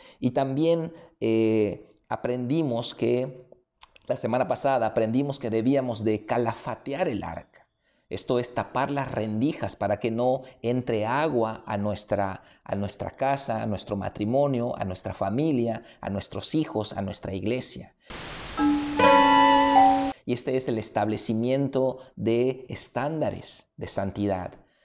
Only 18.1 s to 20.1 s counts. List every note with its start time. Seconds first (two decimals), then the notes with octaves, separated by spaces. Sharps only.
18.58 D4 E6
18.99 C#4 B4 C5 D5 A5 B5
19.75 F5 G5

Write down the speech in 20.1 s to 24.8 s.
Y este es el establecimiento de estándares de santidad,